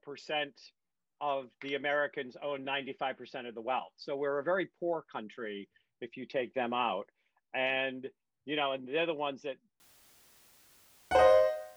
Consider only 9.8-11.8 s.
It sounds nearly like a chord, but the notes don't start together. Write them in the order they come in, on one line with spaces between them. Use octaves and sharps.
F#5 C5 D#5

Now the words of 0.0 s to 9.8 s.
percent of the americans own 95 percent of the wealth so we're a very poor country if you take them out and you know and they're the ones that